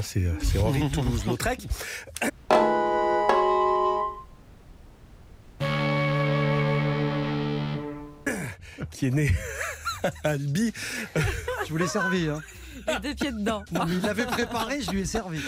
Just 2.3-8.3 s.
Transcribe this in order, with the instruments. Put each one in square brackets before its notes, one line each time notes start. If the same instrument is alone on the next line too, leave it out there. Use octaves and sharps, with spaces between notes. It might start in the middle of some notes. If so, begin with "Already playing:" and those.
[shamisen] D#3 F3 A3 [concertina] G#3 B5 [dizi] F4 [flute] B4
[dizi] F#4 [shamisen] C#5 [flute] C6
[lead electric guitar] D2 [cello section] D3 [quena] C#5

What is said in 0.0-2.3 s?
C'est, euh, c'est Henri Toulouse-Lautrec